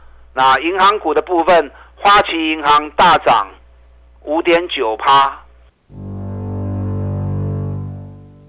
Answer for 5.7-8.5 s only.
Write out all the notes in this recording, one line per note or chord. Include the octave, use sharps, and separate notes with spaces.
G1 D3